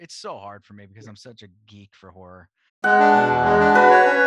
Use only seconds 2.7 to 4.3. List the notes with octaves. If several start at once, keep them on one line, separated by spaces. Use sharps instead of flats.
G#3 F#5
D4
B2
E2
G#3
D4
F#4 B4
C#5
C#4